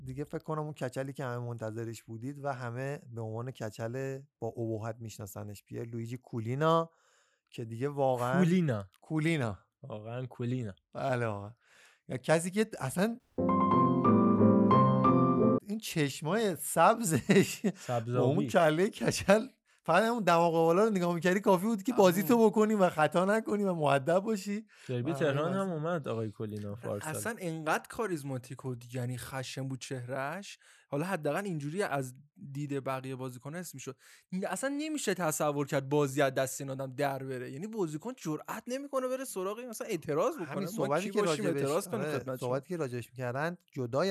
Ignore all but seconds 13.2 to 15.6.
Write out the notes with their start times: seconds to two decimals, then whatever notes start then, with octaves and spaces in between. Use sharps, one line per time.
13.38 G2 F3 C4
13.49 C6
13.60 C6
13.71 C3 F3 B3 C6
14.04 A2 G3 B3 D6
14.38 A2 G3 C4
14.71 C3 G3 C4 C6
15.04 C3 F3 B3 D6
15.37 B2 A3 C4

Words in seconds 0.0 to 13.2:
دیگه فکر کنم اون کچلی که همه منتظرش بودید و همه به عنوان کچل با ابهت میشناسنش. پیر لویجی کولینا که دیگه واقعا کولینا کولینا واقعا کولینا بله کسی که اصلا